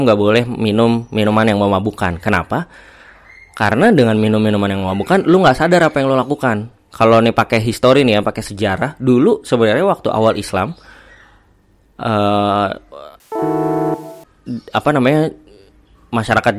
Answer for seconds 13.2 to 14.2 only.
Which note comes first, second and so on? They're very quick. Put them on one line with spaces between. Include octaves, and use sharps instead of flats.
A4 E4 F#4 D#3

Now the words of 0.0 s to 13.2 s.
nggak boleh minum minuman yang memabukkan. Kenapa? Karena dengan minum minuman yang memabukkan, lu nggak sadar apa yang lu lakukan. Kalau nih pakai histori nih ya, pakai sejarah, dulu sebenarnya waktu awal Islam uh,